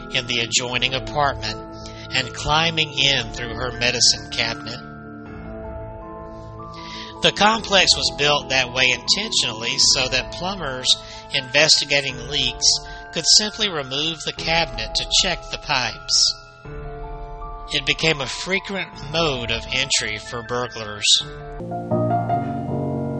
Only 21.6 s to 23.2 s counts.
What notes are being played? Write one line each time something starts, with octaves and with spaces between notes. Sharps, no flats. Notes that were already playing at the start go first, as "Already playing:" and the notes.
Already playing: A#1 F3
F5
A#1 D#5
F5
F#1 F5
F#1